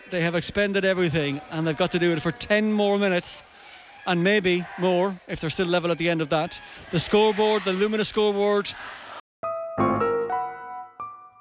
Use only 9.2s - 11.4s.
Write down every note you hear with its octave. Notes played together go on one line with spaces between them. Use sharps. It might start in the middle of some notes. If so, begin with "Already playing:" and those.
E5 D#6
G#1 A2 C4 F4 C#6
A#4 E6
F#5 B5
D6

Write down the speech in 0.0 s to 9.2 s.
They have expended everything, and they've got to do it for 10 more minutes, and maybe more if they're still level at the end of that. The scoreboard, the luminous scoreboard